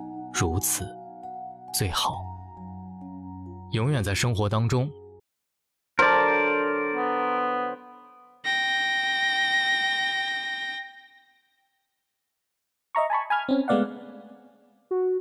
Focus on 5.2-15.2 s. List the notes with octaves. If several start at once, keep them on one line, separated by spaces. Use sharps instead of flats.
D3 F#3 A#4 C5 D5 B5
B3
G5 A#6
D#5 E5 A#5 C#6
G#5 A5 B5 C#6
G#5 B5 F6 G#6
C4 C#4
G#3 A3 B3 D5 F5 F#5
F#4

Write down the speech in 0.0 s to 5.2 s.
如此最好。永远在生活当中，